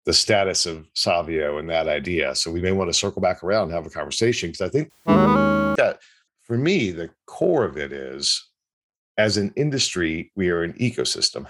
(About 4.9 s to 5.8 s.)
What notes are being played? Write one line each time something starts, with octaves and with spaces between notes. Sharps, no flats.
D#2 D#3 E3 G#3
F#3
B3
C#4